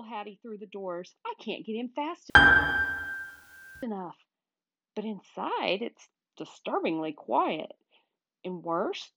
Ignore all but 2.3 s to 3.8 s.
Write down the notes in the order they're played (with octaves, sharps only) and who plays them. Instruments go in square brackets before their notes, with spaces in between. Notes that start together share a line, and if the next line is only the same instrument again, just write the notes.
[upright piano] G6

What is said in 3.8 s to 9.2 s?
enough. But inside, it's disturbingly quiet. And worse,